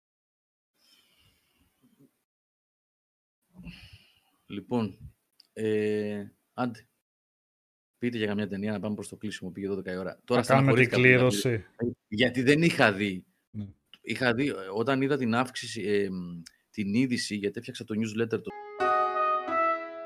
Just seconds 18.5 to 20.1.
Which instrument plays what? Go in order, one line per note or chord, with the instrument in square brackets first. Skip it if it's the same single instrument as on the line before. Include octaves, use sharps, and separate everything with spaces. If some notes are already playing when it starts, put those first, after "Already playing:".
Already playing: [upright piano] G#4
[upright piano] F#4 [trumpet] D#5
[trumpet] D#5
[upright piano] E4 [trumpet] E5